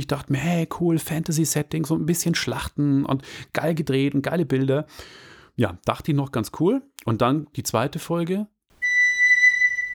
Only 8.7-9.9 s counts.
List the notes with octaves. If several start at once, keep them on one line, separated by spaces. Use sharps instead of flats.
B6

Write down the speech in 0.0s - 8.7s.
Ich dachte mir, hey, cool, Fantasy-Setting, so ein bisschen Schlachten und geil gedreht und geile Bilder. Ja, dachte ich noch ganz cool. Und dann die zweite Folge